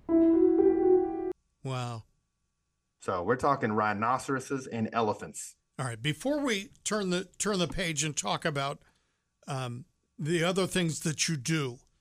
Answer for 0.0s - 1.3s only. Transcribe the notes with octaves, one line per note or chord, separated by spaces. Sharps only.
E4
F#4
G4
F#4